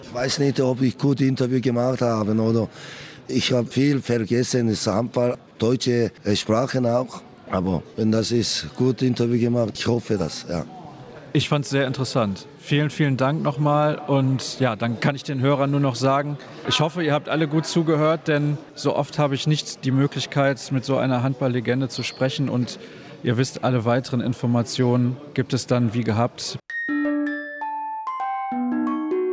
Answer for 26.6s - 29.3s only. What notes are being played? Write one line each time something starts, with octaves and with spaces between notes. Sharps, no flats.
A#6
D4
D5
A6
A5
C6
G5
B3
D#4
C#6
F#4